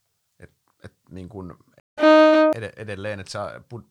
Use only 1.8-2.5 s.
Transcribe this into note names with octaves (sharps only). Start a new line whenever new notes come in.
D#4